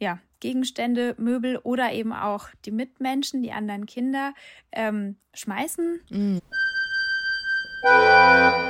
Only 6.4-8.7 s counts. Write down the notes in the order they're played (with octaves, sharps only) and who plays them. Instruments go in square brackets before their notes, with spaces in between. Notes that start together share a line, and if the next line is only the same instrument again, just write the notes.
[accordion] G6
F2 B4 G5 G6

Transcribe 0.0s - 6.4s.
ja, Gegenstände, Möbel oder eben auch die Mitmenschen, die anderen Kinder ähm, schmeißen, mhm.